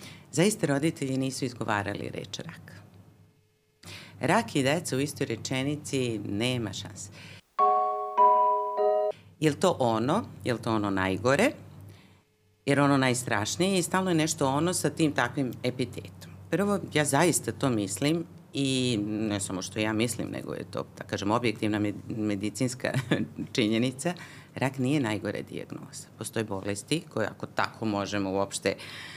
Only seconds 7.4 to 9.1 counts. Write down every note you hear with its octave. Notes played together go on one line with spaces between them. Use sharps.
G#4 D#5 F#5 C#6
G#4 D#5 F#5 B5
G#4 D#5 F#5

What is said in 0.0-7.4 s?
Zaista roditelji nisu izgovarali reč rak. Rak i deca u istoj rečenici nema šanse.